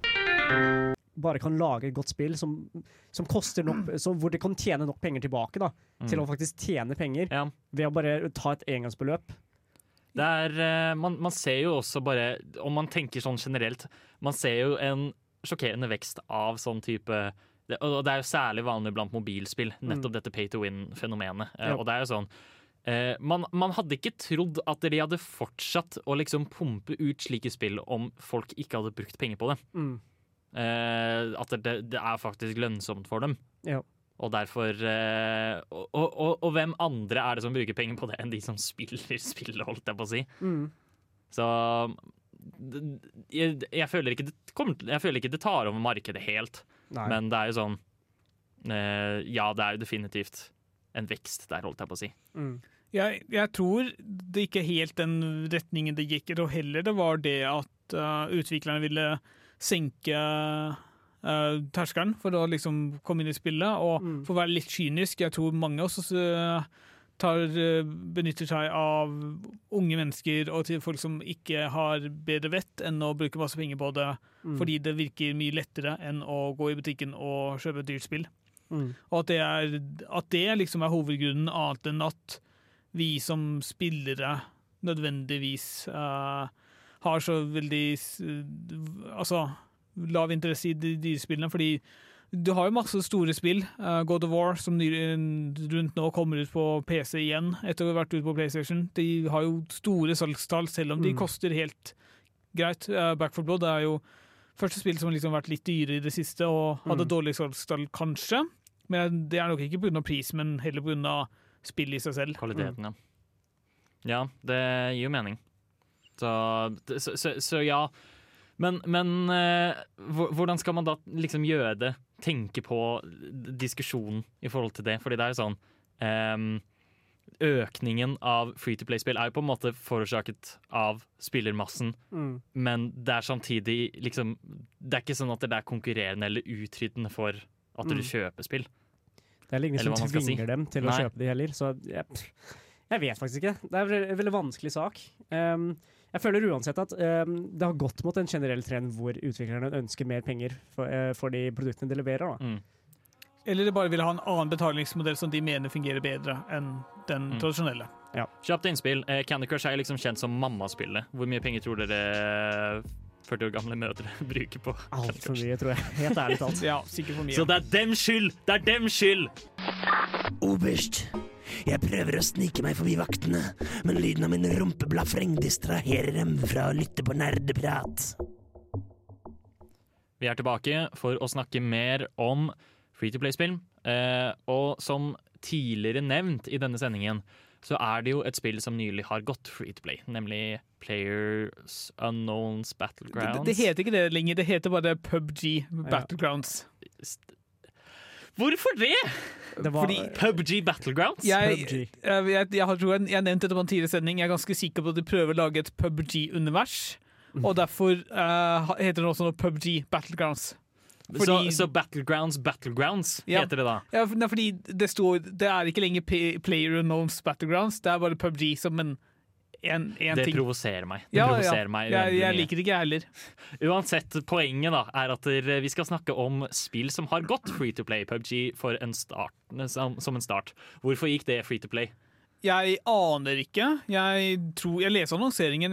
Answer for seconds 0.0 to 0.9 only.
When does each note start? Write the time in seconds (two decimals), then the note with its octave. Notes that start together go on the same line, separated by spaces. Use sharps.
0.04 A#4
0.15 G4
0.27 F4
0.38 D4
0.49 C3 C4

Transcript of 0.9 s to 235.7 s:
bare kan lage et godt spill som, som koster nok som, Hvor de kan tjene nok penger tilbake da, til å faktisk tjene penger ved å bare ta et engangsbeløp. Det er, eh, man, man ser jo også bare, om man tenker sånn generelt, man ser jo en sjokkerende vekst av sånn type det, Og det er jo særlig vanlig blant mobilspill, nettopp dette pay to win-fenomenet. Eh, Ja. Og det er jo sånn eh, man, man hadde ikke trodd at de hadde fortsatt å liksom pumpe ut slike spill om folk ikke hadde brukt penger på det. Mm. Eh, at det, det er faktisk lønnsomt for dem. Ja. Og derfor eh, og, og, og, og hvem andre er det som bruker penger på det enn de som spiller spillet, holdt jeg på å si. Mm. Så jeg, jeg, føler ikke det kommer, jeg føler ikke det tar over markedet helt. Nei. Men det er jo sånn eh, Ja, det er jo definitivt en vekst der, holdt jeg på å si. Mm. Jeg, jeg tror det ikke helt den retningen det gikk. Jeg tror heller det var det at uh, utviklerne ville senke uh, terskelen for å liksom komme inn i spillet. Og for å være litt kynisk, jeg tror mange også uh, tar, uh, benytter seg av unge mennesker og til folk som ikke har bedre vett enn å bruke masse penger på det, Mm. fordi det virker mye lettere enn å gå i butikken og kjøpe et dyrt spill. Mm. Og at det, er, at det liksom er hovedgrunnen, annet enn at vi som spillere nødvendigvis uh, har så veldig uh, Altså lav interesse i de dyrespillene, fordi du har jo masse store spill. Uh, God of War, som rundt nå kommer ut på PC igjen etter å ha vært ute på PlayStation. De har jo store salgstall, selv om de Mm. koster helt greit. Back for Blood er jo første spill som liksom har vært litt dyrere i det siste, og hadde Mm. dårlig salgstall, kanskje. Men det er nok ikke pga. pris, men heller pga. Spillet i seg selv. Kvaliteten, ja. Ja, det gir jo mening. Så, så, så, så ja. Men, men eh, hvordan skal man da liksom gjøre det? Tenke på diskusjonen i forhold til det? Fordi det er jo sånn um, Økningen av free to play-spill er jo på en måte forårsaket av spillermassen, Mm. men det er samtidig liksom Det er ikke sånn at det er konkurrerende eller utryddende for at du Mm. kjøper spill. Det er ingen som tvinger si. dem til å Nei. kjøpe de heller, så jeg, jeg vet faktisk ikke. Det er en veldig vanskelig sak. Um, jeg føler uansett at um, det har gått mot en generell trend hvor utviklerne ønsker mer penger for, uh, for de produktene de leverer. Da. Mm. Eller de bare vil ha en annen betalingsmodell som de mener fungerer bedre enn den Mm. tradisjonelle. Kjapt innspill. Eh, Candy Crush er liksom kjent som mammaspillet. Hvor mye penger tror dere 40 år gamle mødre bruker på Altfor mye, tror jeg. Helt ærlig talt. Ja, sikkert for mye. Så det er dem skyld! Det er dem skyld! Oberst, jeg prøver å snike meg forbi vaktene, men lyden av min rumpeblafreng distraherer dem fra å lytte på nerdeprat. Vi er tilbake for å snakke mer om free to play-spill. Eh, og som tidligere nevnt i denne sendingen, så er det jo et spill som nylig har gått free to play, nemlig Players Unknowns det, Battlegrounds. det heter ikke det lenger, det heter bare PubG Battlegrounds. Hvorfor det? Det var, Fordi PubG Battlegrounds? jeg, PUBG. jeg, jeg, jeg, har- tror jeg, jeg nevnte dette på en tidligere sending. Jeg er ganske sikker på at de prøver å lage et PubG-univers. Og derfor uh, heter det også noe PubG Battlegrounds. Så, Fordi- så Battlegrounds Battlegrounds Ja. heter det da? Ja, fordi det står Det er ikke lenger Player Unknowns Battlegrounds, det er bare PubG som en, en, en Det ting. provoserer meg. Det Ja, ja. provoserer meg Jeg, jeg liker det ikke, jeg heller. Uansett, poenget da er at vi skal snakke om spill som har gått free to play. PubG en start, som, som en start. Hvorfor gikk det free to play? Jeg aner ikke. Jeg tror Jeg leser annonseringen.